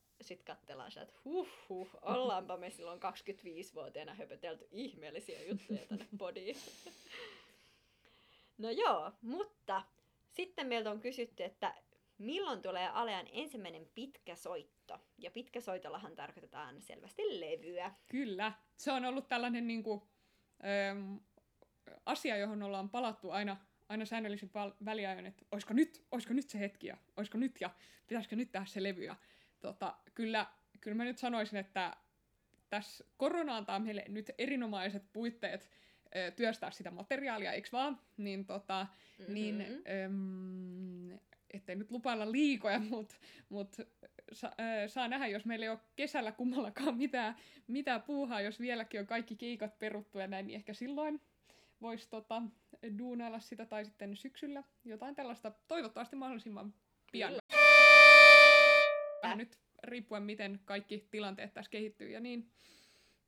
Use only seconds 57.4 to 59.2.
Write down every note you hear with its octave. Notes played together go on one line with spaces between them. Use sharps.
D5 D#5